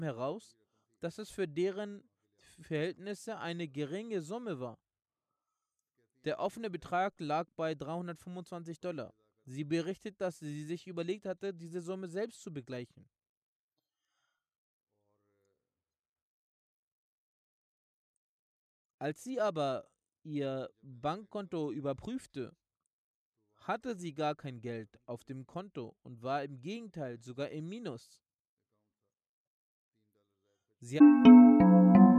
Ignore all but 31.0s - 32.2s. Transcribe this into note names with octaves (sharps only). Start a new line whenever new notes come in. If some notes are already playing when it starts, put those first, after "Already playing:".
Already playing: B3 D4
B3
F#3
G3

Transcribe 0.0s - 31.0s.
heraus, dass es für deren Verhältnisse eine geringe Summe war. Der offene Betrag lag bei 325 Dollar. Sie berichtet, dass sie sich überlegt hatte, diese Summe selbst zu begleichen. Als sie aber ihr Bankkonto überprüfte, hatte sie gar kein Geld auf dem Konto und war im Gegenteil sogar im Minus. Sie